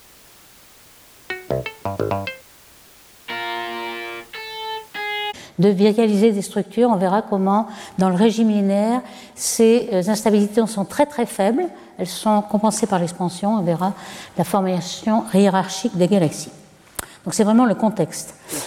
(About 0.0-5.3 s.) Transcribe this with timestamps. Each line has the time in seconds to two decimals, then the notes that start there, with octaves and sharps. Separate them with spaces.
1.30 F#4
1.51 C2
1.66 A4
1.85 G2
2.00 G#1
2.11 G2
2.27 C5
3.29 F4 A#4
4.35 A4
4.95 G#4